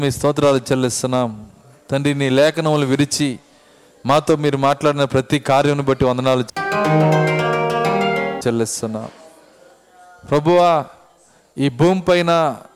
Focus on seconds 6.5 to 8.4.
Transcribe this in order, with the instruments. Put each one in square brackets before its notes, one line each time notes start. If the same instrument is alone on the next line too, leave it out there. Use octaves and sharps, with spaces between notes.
[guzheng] G4
G#3
D#3
F#3
C5
A#4
A#3
A#4
A#3
G3
F5
C#4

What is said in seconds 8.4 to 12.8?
చెల్లిస్తున్నాం. ప్రభువా ఈ భూమి పైన